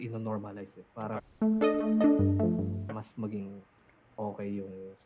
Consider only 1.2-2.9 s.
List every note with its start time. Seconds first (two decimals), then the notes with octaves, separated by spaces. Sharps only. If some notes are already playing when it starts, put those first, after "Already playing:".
1.42 A3
1.61 D4 A4 D#5
1.80 A3
2.01 D4 A4 D#5
2.19 G2
2.40 F3 A3
2.59 G2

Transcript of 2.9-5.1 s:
Okay. mas maging okay yung